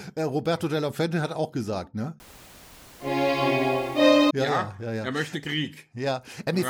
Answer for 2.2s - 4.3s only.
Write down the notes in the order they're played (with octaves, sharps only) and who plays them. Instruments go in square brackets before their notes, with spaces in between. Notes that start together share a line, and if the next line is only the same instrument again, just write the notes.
[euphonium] C#3 [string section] C#4 F4
[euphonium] C3
[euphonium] D4 [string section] C5 D#5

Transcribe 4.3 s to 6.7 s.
Ja, ja, ja. ja. Er möchte Krieg. Ja. Äh, mir ja.